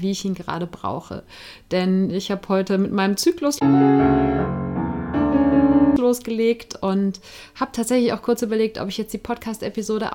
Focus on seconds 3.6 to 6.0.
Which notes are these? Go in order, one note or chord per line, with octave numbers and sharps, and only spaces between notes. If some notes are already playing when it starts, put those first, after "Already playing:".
C#3 A4
F#4
G#4
D2 F#4
F#1
E2
D2 D4
C#4
D3 C#4
D4